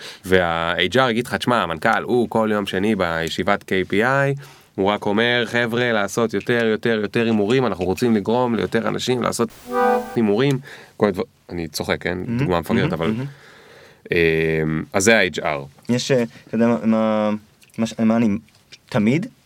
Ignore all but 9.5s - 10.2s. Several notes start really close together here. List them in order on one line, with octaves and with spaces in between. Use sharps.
B3 G4 B4 A3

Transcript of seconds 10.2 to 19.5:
הימורים. כל הדבר... אני צוחק כן דוגמה מפגרת אבל. אה, אז זה ה-HR. יש, אה, אתה יודע מה, מה, מה, אני תמיד